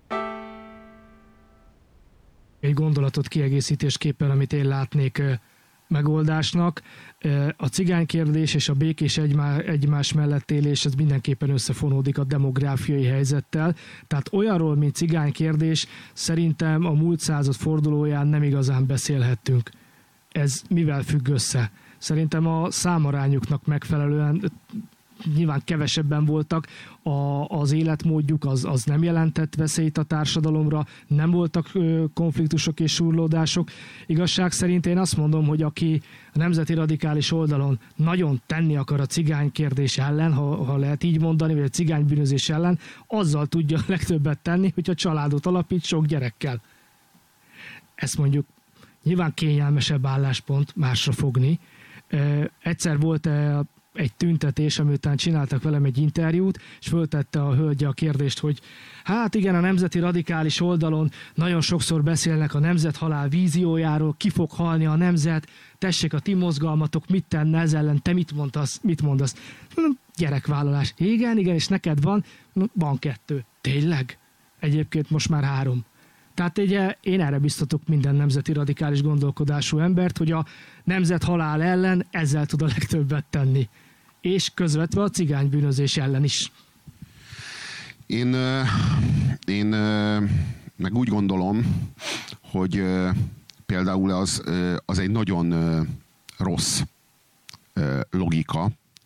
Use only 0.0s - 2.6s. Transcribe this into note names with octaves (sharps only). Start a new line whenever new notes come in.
A3 G4 E5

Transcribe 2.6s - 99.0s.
egy gondolatot kiegészítésképpen, amit én látnék megoldásnak. A cigánykérdés és a békés egymás mellett élés, ez mindenképpen összefonódik a demográfiai helyzettel. Tehát olyanról, mint cigánykérdés, szerintem a múlt század fordulóján nem igazán beszélhettünk. Ez mivel függ össze? Szerintem a számarányuknak megfelelően nyilván kevesebben voltak, a, az életmódjuk az, az nem jelentett veszélyt a társadalomra, nem voltak ö, konfliktusok és surlódások. Igazság szerint én azt mondom, hogy aki a nemzeti radikális oldalon nagyon tenni akar a cigány kérdés ellen, ha, ha lehet így mondani, vagy a cigány bűnözés ellen, azzal tudja legtöbbet tenni, hogyha családot alapít sok gyerekkel. Ezt mondjuk nyilván kényelmesebb álláspont másra fogni. Egyszer volt egy tüntetés, amiután csináltak velem egy interjút, és föltette a hölgye a kérdést, hogy hát igen, a nemzeti radikális oldalon nagyon sokszor beszélnek a nemzethalál víziójáról, ki fog halni a nemzet, tessék a ti mozgalmatok, mit tenne ez ellen, te mit mondasz, mit mondasz? Hm, gyerekvállalás. Igen, igen, és neked van? Hm, van kettő. Tényleg? Egyébként most már három. Tehát ugye én erre biztatok minden nemzeti radikális gondolkodású embert, hogy a nemzet halál ellen ezzel tud a legtöbbet tenni. És közvetve a cigánybűnözés ellen is. Én, én meg úgy gondolom, hogy például az, az egy nagyon rossz logika,